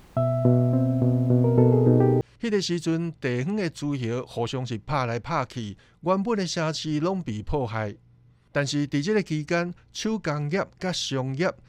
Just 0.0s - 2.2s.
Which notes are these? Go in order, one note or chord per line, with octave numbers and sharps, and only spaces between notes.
B2 E5
B2
C4
B2
B2
A#4
B2 A4
G#4
B2 D#4
G4